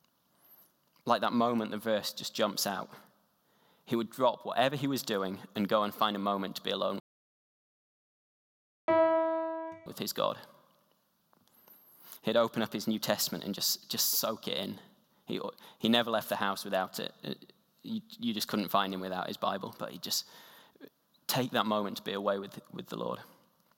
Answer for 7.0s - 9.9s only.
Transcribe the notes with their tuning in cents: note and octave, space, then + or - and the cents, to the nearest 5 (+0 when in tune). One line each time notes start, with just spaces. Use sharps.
E4 -30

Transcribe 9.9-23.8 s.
with his God. He'd open up his New Testament and just, just soak it in. He, he never left the house without it. You, you just couldn't find him without his Bible, but he just take that moment to be away with, with the Lord.